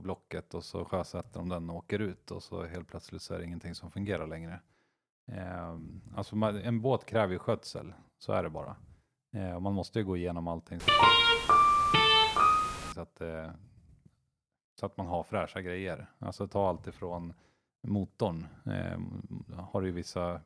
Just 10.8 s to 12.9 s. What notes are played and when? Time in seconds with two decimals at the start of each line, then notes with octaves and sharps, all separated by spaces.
10.89 D5
10.99 A#5
11.03 A#4 C6
11.49 D6
11.94 A4
12.36 D6
12.40 D#6